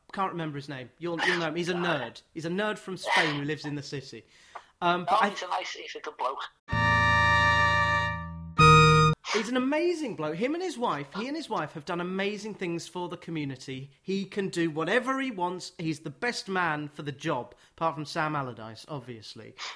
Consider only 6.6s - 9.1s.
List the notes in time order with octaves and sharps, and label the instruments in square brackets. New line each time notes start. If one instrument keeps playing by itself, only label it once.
[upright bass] E2 [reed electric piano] A2 [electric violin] D5 A#5
[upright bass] D1 [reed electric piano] D#3 [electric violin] A#4 [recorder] D#6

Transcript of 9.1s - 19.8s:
He's an amazing bloke. Him and his wife, he and his wife have done amazing things for the community. He can do whatever he wants. He's the best man for the job, apart from Sam Allardyce, obviously,